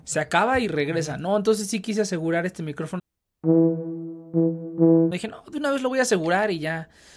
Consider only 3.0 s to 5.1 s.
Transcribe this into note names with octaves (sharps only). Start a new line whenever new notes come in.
E3
E3
E3